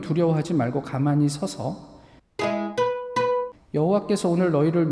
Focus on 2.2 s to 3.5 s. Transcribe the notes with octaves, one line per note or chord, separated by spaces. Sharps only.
G#3 E4 G#4
B4
B4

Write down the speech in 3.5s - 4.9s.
여호와께서 오늘 너희를